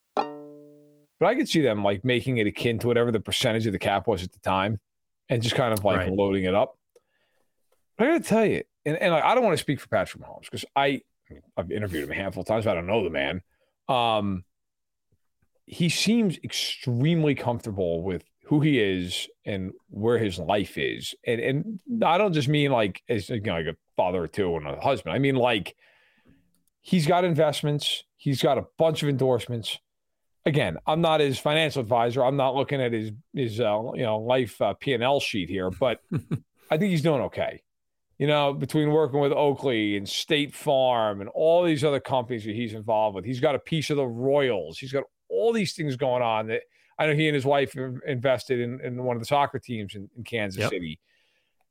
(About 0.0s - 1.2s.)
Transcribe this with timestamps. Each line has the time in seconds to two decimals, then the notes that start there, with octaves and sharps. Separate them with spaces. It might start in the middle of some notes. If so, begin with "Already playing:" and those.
0.17 D3 G#5 A#5